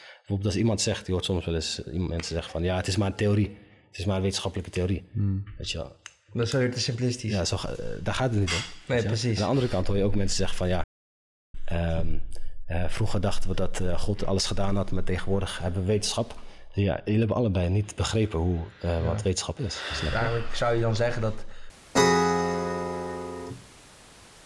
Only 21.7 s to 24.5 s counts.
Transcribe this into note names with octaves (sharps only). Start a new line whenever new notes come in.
F2 F#4 G#4 B5 D#6